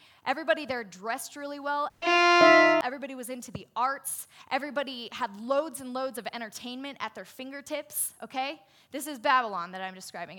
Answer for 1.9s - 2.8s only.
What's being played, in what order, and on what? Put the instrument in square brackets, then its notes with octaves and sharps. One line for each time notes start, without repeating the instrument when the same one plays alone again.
[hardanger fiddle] F4
[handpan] D#4 E5